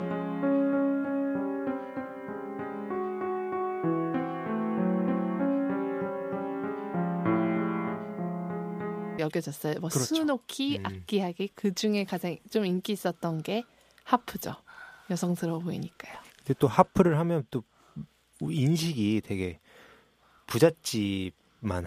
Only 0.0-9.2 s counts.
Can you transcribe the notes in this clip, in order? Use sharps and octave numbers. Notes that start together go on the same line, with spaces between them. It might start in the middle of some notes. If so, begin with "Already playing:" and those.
Already playing: F3 G#3 C#4
G#3
C#4
C#4
C#4
G3
C4
C4
G#3
G#3
F#4
F#4
F#4
E3
C4
A3
F#3
C4
C#4
G3
G3
G3
G#3
F3
A2
G#3
G#3
F3
G#3
G#3